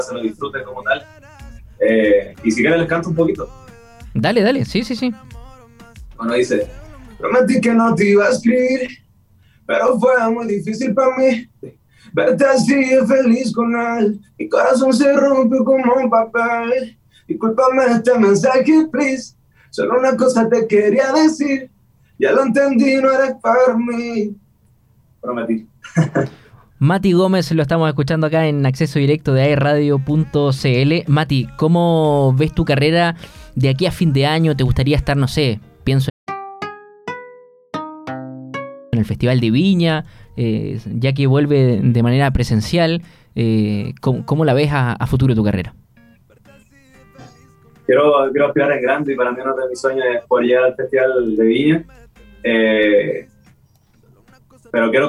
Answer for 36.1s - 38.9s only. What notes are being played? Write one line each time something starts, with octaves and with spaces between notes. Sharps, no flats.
G4
G#4
B4
D#4
C3
C#5